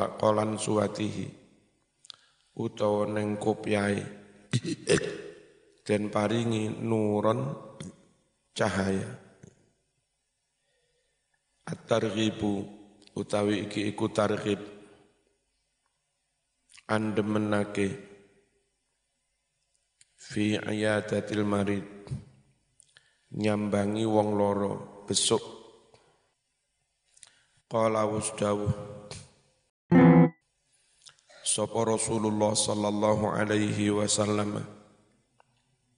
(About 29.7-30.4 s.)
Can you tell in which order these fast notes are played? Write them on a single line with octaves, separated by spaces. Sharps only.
F3 C4 B3 E3